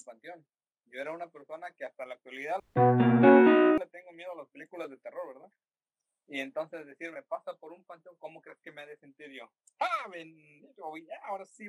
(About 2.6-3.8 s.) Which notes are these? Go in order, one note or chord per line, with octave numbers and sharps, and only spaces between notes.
B2 B3
A#3
C#4 F#4
D#4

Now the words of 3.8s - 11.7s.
le tengo miedo a las películas de terror, ¿verdad? Y entonces decirme, pasa por un panteón, ¿cómo crees que me ha de sentir yo? ¡Ah, ahora sí